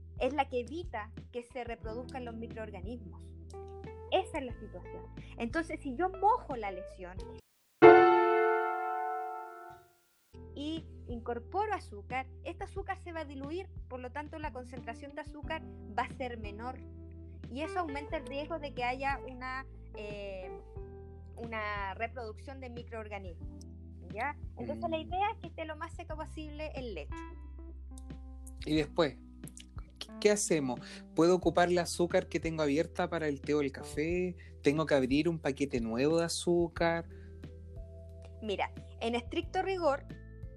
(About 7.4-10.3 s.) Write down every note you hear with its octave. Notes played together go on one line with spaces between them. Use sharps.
F4 F#4 A4 F5 F#5